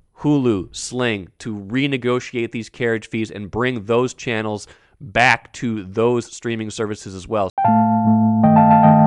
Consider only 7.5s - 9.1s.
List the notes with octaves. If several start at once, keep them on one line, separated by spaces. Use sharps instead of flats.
G5
A2 A3 F5 A5
A2 A3
G2 D#3 A3 D#5 G5
F5 A5
F5 A5
D#3 A3 D#5 G5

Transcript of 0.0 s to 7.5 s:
Hulu, Sling to renegotiate these carriage fees and bring those channels back to those streaming services as well.